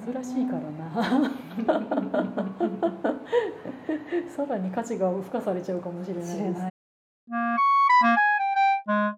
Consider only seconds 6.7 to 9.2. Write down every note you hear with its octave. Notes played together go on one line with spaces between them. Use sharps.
A#3
C#6
B5
A#3
G#5
G5
G5
G#3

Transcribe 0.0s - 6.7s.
珍しいからな。さらに価値が付加されちゃうかもしれないですね、